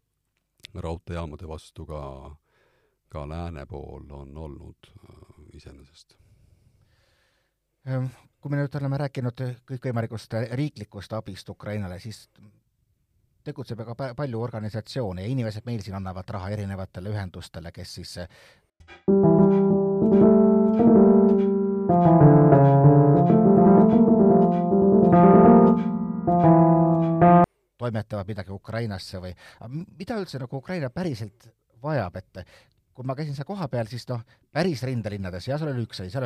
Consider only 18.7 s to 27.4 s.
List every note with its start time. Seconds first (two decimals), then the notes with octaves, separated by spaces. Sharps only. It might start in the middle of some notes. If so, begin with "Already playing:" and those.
19.08 G3
19.23 E3
19.38 G3
19.70 G3
20.02 A3
20.11 G3
20.21 A3
20.79 A#3
20.87 A3
20.95 G3
21.89 F3
22.05 E3
22.20 D3
22.52 C#3
22.84 D3
23.14 F3
23.30 A3
23.45 G3
23.57 F3
23.66 G3
23.77 A3
23.92 A#3
24.08 A3
24.19 G3
24.30 F3
24.71 G3
24.82 G3
24.92 A3
25.02 F3
25.12 F3
25.23 G3
25.33 A3
25.44 A#3
26.27 F3
26.43 E3
27.21 F3